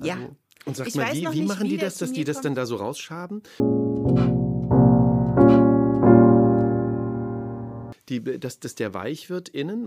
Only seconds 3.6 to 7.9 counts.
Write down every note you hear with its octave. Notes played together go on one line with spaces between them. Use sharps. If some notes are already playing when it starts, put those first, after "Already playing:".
Already playing: A#2 G#3 C#4 F4 G#4
C2 A#2 F3
C2 A#2 F3
A#2 G3 C#4 F4
A#2 G3 C#4 F4